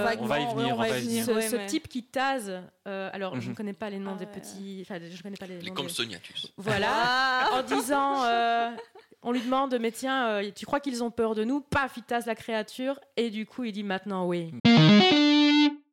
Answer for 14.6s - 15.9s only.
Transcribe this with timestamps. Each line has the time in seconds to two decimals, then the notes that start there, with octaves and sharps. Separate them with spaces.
14.65 A#3
14.77 D#3
14.88 G#3
15.00 F#4
15.11 D4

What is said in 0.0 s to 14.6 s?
on va, y venir, ce, type qui tase alors je ne connais pas les noms des petits enfin je connais pas les, les compsognatus. Voilà, en disant on lui demande, mais tiens, euh, tu crois qu'ils ont peur de nous? Paf, il tasse la créature, et du coup, il dit maintenant oui.